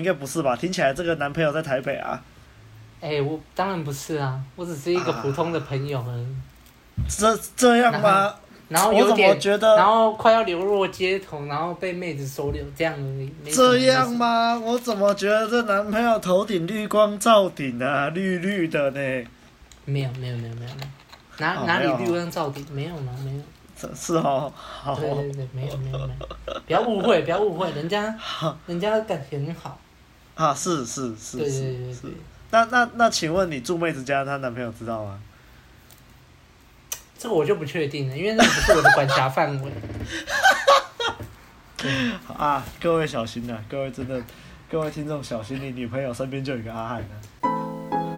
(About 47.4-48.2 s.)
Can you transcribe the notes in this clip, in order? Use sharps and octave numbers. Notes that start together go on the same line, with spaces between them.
E3 A3 C4 B5
E3 G#3 C4 G#5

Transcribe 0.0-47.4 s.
应该不是吧？听起来这个男朋友在台北啊。哎、欸，我当然不是啊，我只是一个普通的朋友而已。啊、这这样吗？然后有点觉得，然后快要流落街头，然后被妹子收留，这样而已。这样吗？我怎么觉得这男朋友头顶绿光照顶啊，绿绿的呢？没有没有没有没有没有，哪、哦、哪里绿光照顶？没有吗？没有。这是哦，好。对对对，没有没有没有，不要误会不要误会，人家人家感情很好。啊，是是是是。对对对对。那那那，请问你住妹子家，她男朋友知道吗？这个我就不确定了，因为那不是我的管辖范围。啊，各位小心呐、啊！各位真的，各位听众小心，你女朋友身边就有一个阿汉呢。